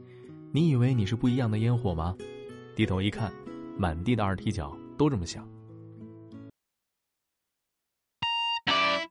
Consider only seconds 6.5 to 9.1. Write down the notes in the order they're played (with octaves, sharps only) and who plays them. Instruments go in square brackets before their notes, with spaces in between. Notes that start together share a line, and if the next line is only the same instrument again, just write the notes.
[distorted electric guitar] A#5
[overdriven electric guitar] F#2 D5 [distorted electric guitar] E4